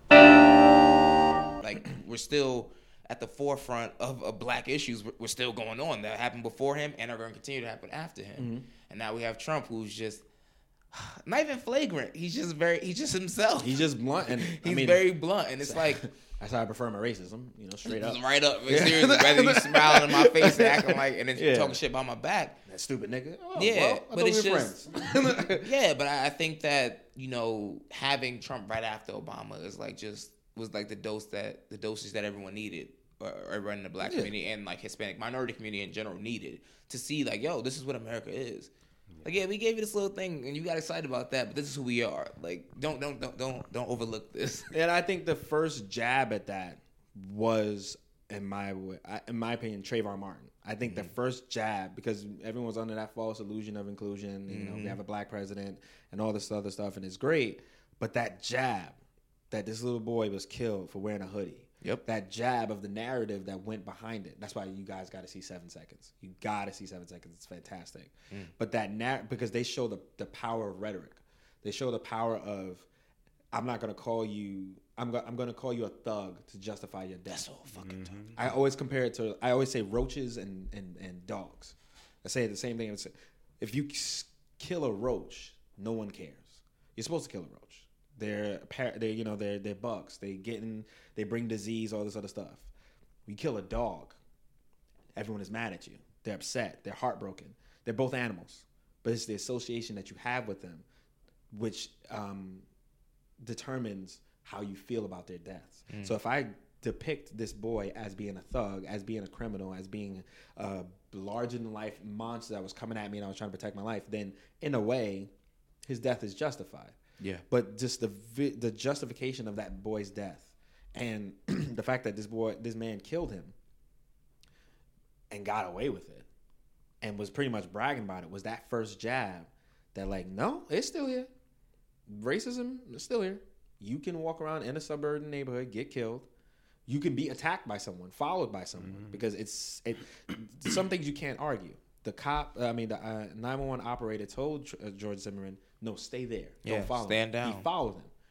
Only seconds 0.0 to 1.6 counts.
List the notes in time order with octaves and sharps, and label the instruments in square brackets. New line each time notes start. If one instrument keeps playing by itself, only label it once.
[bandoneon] D#2 G4 A#5 [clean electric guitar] D4 D5 E5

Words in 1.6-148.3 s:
like were still at the forefront of, of black issues were, were still going on that happened before him and are going to continue to happen after him. Mm-hmm. And now we have Trump who's just not even flagrant. He's just very he's just himself. He's just blunt, and he's I mean, very blunt, and it's like that's how I prefer my racism. You know, straight up. right up. Seriously, whether you smiling in my face and acting like and then Yeah. talking shit behind my back. That stupid nigga. Oh, Yeah, well, but it's we just- friends. yeah, but I, I think that you know having Trump right after Obama is like just was like the dose that the dosage that everyone needed, or or everyone in the black community and like Hispanic minority community in general needed to see like, yo, this is what America is. Like, yeah, we gave you this little thing and you got excited about that, but this is who we are. Like, don't don't don't don't don't overlook this. And I think the first jab at that was, in my in my opinion, Trayvon Martin. I think the mm-hmm. first jab because everyone was under that false illusion of inclusion. You know, we have mm-hmm. a black president and all this other stuff, and it's great. But that jab that this little boy was killed for wearing a hoodie. Yep. That jab of the narrative that went behind it. That's why you guys got to see seven seconds. You got to see seven seconds. It's fantastic. Mm. But that narr- because they show the the power of rhetoric. They show the power of I'm not gonna call you. I'm go, I'm gonna call you a thug to justify your death. That's all fucking mm-hmm. time. I always compare it to. I always say roaches and and and dogs. I say the same thing. I would say, If you kill a roach, no one cares. You're supposed to kill a roach. They're they you know they're they're bugs. They get in. They bring disease. All this other stuff. We kill a dog, everyone is mad at you. They're upset. They're heartbroken. They're both animals, but it's the association that you have with them, which um, determines how you feel about their deaths. Mm. So if I depict this boy as being a thug, as being a criminal, as being a larger than life monster that was coming at me and I was trying to protect my life, then in a way, his death is justified. Yeah. But just the vi- the justification of that boy's death and the fact that this boy, this man killed him and got away with it and was pretty much bragging about it was that first jab that like no it's still here. Racism is still here. You can walk around in a suburban neighborhood get killed. You can be attacked by someone followed by someone mm-hmm. because it's it some things you can't argue the cop i mean the uh, 911 operator told uh, george zimmerman no stay there Yeah, don't follow stand him. he followed him